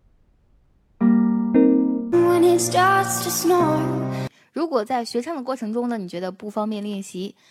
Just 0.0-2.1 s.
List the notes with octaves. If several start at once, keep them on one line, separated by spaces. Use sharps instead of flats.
G3 A#3 A#5
C4 D#4 A#4